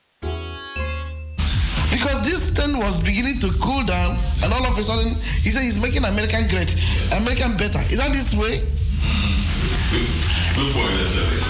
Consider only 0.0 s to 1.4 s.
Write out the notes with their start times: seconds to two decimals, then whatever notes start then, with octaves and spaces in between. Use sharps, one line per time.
0.23 E2 C#4 E4 F#4 G#4
0.76 D#2 C5 C6 E7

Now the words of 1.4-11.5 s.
Because this thing was beginning to cool down, and all of a sudden, he said he's making American great, American better. Is that this way? Good, point, actually.